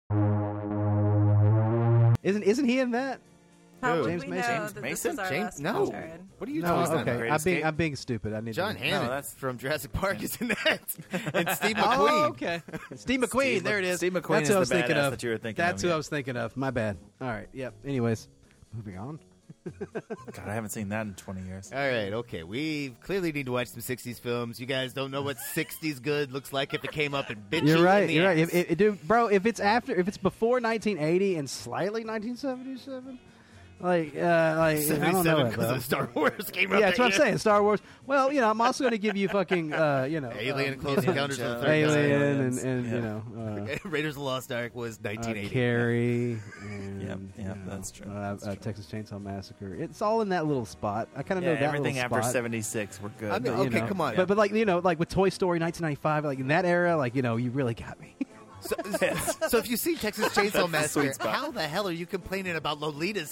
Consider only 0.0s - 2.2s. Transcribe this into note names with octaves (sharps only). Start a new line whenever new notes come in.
G#2
G#2
A2
A#2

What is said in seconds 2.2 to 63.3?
Isn't isn't he in that? How James Mason? James Mason? This is our James? No. Jared? What are you No, talking okay. about? Great I'm being Escape? I'm being stupid. I need John to. Hammond that's- from Jurassic Park is in that. and Steve oh, McQueen. Oh, okay. Steve McQueen. Steve there it is. Steve McQueen That's is who I the was thinking badass of. that you were thinking That's of, who yeah. I was thinking of. My bad. All right. Yep. Anyways, moving on. God, I haven't seen that in 20 years. All right, okay. We clearly need to watch some 60s films. You guys don't know what 60s good looks like if it came up and bit you You're in right. the You're right. If, if, dude, bro, if it's after, if it's before 1980 and slightly 1977, like, uh, like I don't know 77 it, because bro. of Star Wars came out Yeah, that's that what I'm saying. Star Wars. Well, you know, I'm also going to give you fucking, uh, you know, Alien um, Close Encounters of the Third Alien, Aliens. and, and Yeah. you know, uh, Raiders of the Lost Ark was uh, 1980. Carrie. And, Yep, you know, that's true. Uh, That's uh, true. Texas Chainsaw Massacre. It's all in that little spot. I kind of Yeah, know that everything little after spot. 76, we're good. I mean, but, you okay, know. come on. But, but like you know, like with Toy Story 1995, like in that era, like you know, you really got me. So, so if you see Texas Chainsaw Massacre, how the hell are you complaining about Lolita's